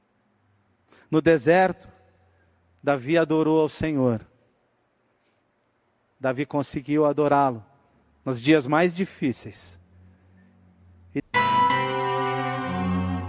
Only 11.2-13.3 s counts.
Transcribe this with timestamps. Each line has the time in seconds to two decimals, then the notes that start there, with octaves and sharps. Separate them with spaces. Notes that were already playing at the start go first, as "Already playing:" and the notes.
11.34 G#2 C3 B4 B5 E6
11.70 C3 C4 G4 F#5 B5
12.64 F#2 F#3